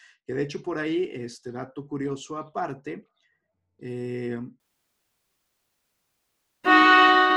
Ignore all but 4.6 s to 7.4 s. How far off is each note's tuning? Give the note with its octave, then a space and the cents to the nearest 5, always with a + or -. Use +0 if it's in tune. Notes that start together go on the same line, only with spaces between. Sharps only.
D#4 +0 F#4 +0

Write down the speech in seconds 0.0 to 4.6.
Que de hecho por ahí, este dato curioso aparte, eh,